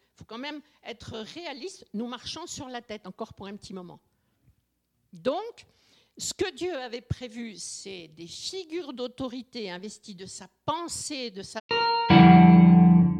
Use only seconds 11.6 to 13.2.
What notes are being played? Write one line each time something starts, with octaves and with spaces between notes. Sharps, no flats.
A#4
F2 D3 G3 E4 D5 F#5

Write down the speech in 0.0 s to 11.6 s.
Il faut quand même être réaliste. Nous marchons sur la tête encore pour un petit moment. Donc, ce que Dieu avait prévu, c'est des figures d'autorité investies de sa pensée, de sa